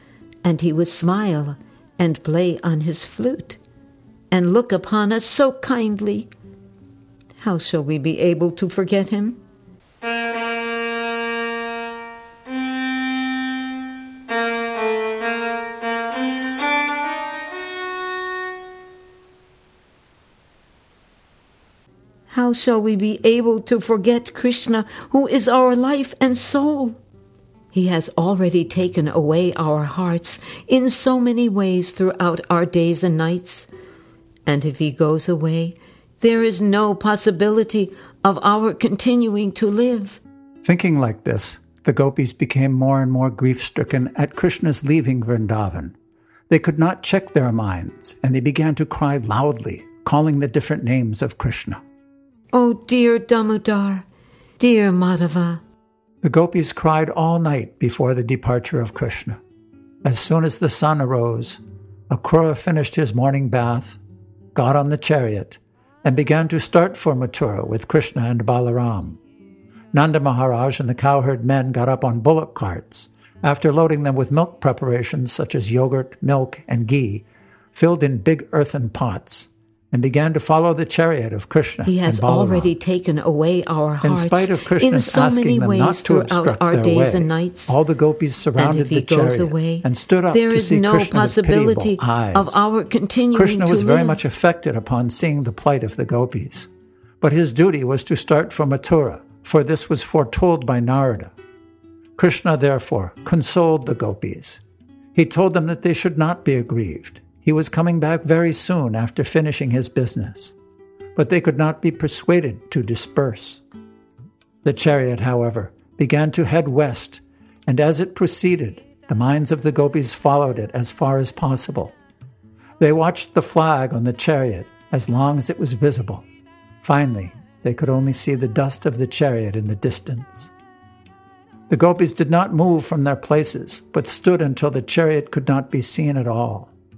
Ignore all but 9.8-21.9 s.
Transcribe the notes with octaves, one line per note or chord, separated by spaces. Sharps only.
A#3
A#3
C4
A#3
A3
A#3
A#3
C4
D4
D#4
F#4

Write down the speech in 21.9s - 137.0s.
How shall we be able to forget Krishna, who is our life and soul? He has already taken away our hearts in so many ways throughout our days and nights. And if he goes away, there is no possibility of our continuing to live. Thinking like this, the gopis became more and more grief stricken at Krishna's leaving Vrindavan. They could not check their minds, and they began to cry loudly, calling the different names of Krishna. Oh, dear Damodar, dear Madhava, the gopis cried all night before the departure of Krishna. As soon as the sun arose, Akrura finished his morning bath, got on the chariot, and began to start for Mathura with Krishna and Balaram. Nanda Maharaj and the cowherd men got up on bullock carts. After loading them with milk preparations such as yogurt, milk, and ghee, filled in big earthen pots, and began to follow the chariot of Krishna. He has already taken away our hearts. In spite of Krishna so asking them not to obstruct our their days way, and nights, all the gopis surrounded the chariot away, and stood up there to is see no Krishna possibility of our continuing Krishna was very live. much affected upon seeing the plight of the gopis, but his duty was to start for Mathura, for this was foretold by Narada. Krishna therefore consoled the gopis. He told them that they should not be aggrieved. He was coming back very soon after finishing his business but they could not be persuaded to disperse. The chariot, however, began to head west, and as it proceeded, the minds of the gopis followed it as far as possible. They watched the flag on the chariot as long as it was visible. Finally, they could only see the dust of the chariot in the distance. The gopis did not move from their places, but stood until the chariot could not be seen at all.